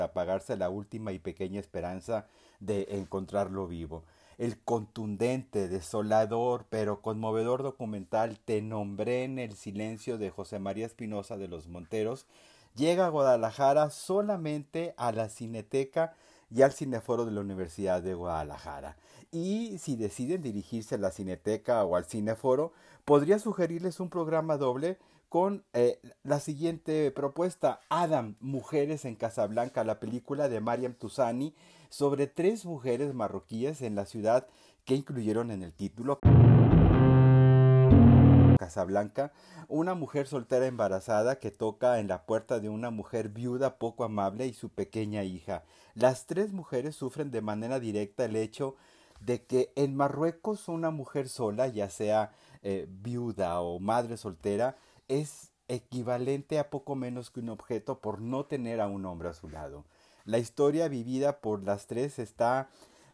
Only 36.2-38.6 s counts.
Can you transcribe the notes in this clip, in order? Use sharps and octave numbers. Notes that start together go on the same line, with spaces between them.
F2 A#2 C#3 E3
G#1 F2 E3
C3
F#2 C3 A#3 C#4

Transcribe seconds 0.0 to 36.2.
apagarse la última y pequeña esperanza de encontrarlo vivo. El contundente, desolador, pero conmovedor documental Te nombré en el silencio de José María Espinosa de los Monteros llega a Guadalajara solamente a la Cineteca y al Cineforo de la Universidad de Guadalajara. Y si deciden dirigirse a la Cineteca o al Cineforo, podría sugerirles un programa doble con eh, la siguiente propuesta, Adam, Mujeres en Casablanca, la película de Mariam Tusani sobre tres mujeres marroquíes en la ciudad que incluyeron en el título